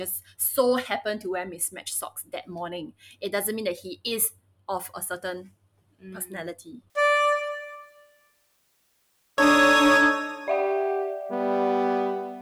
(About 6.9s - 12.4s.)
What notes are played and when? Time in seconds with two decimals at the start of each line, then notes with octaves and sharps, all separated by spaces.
6.96 D5
9.38 D4 D#4 A4 C#5 D#6 G#6
10.48 G4 D5 E5 F#5
11.32 G3 B3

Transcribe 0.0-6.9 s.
just so happened to wear mismatched socks that morning. It doesn't mean that he is of a certain Mm. personality.